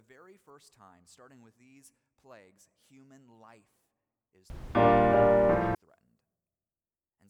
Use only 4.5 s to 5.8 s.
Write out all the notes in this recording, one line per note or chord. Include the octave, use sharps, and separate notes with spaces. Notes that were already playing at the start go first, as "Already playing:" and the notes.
A#2 G3 D4 F4 A#4
A#2 G3 D4 F4 A#4
A2 F3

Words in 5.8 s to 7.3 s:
threatened. And